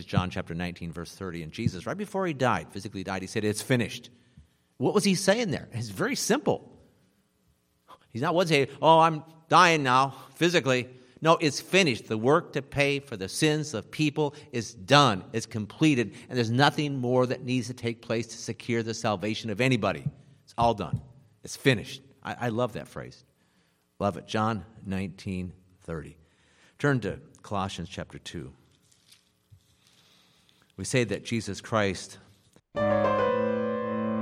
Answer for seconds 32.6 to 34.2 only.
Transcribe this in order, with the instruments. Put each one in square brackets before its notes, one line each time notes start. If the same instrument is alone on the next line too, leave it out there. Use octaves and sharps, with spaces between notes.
[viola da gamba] G#2 [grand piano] D5
[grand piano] C#5
C5
B4
[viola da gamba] A2
A2